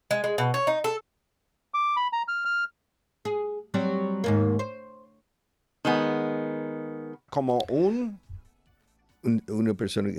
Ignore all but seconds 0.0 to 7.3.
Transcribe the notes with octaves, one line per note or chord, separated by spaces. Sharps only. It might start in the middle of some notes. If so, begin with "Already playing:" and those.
G#3
G#3
B2
C#5
D#4
A4
D6
B5
A#5
F6
F6
G#4
F#3 G3 C4
D#2 G#2 A#3
C5
D#3 G#3 B3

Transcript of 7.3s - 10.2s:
como un Un, una persona,